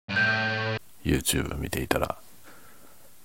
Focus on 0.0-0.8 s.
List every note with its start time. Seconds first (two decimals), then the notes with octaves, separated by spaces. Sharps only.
0.09 G2
0.16 A2 G6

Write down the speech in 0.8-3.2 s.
YouTube 見ていたら、